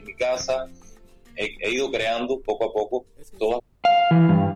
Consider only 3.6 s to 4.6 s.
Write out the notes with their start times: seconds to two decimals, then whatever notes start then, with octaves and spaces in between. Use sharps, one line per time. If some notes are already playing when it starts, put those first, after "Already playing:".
3.85 F5
4.11 E3
4.29 G2